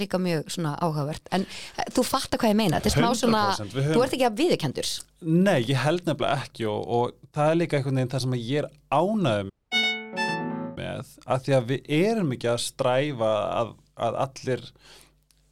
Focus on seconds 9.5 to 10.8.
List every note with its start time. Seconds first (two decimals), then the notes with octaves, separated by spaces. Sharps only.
9.72 A3 F#5
10.13 F#3
10.17 A3 A5
10.28 E3
10.40 B2
10.50 A2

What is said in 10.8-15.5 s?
með að því að við erum ekki að stræfa að, að allir